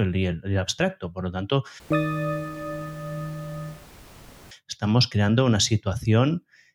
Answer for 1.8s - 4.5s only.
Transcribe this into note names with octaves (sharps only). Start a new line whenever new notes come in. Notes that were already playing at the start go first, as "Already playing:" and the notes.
D#3 D5 D#6 A6